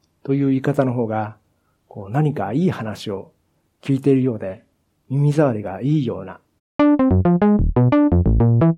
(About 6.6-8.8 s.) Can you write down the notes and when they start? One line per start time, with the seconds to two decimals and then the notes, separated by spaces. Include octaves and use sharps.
6.79 D4
6.99 C4
7.11 F#2
7.25 F3
7.42 G#3
7.59 D#1
7.76 B2
7.92 D4
8.12 F2
8.26 A1
8.40 A#2
8.61 E3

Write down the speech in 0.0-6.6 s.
という言い方の方が、こう何かいい話を聞いているようで、耳障りがいいような、